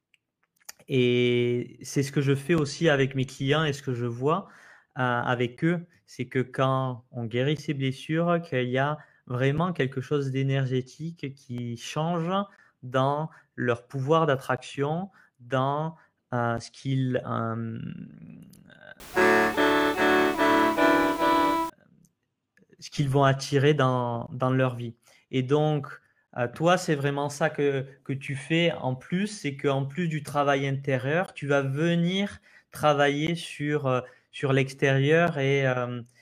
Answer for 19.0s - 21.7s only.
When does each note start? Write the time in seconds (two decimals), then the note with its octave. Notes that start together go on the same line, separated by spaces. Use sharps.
19.15 A2 F#3 A3 D4 F#4
19.56 A2 F#3 A3 D4 A4
19.96 A2 F#3 A3 D4 F#4
20.37 A2 F#3 A3 D4 E4
20.77 F#2 E3 D4 E4
21.18 F#2 E3 D4 E4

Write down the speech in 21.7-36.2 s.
qu'ils vont attirer dans, dans leur vie. Et donc, euh, toi, c'est vraiment ça que, que tu fais en plus, c'est qu'en plus du travail intérieur, tu vas venir travailler sur, euh, sur l'extérieur et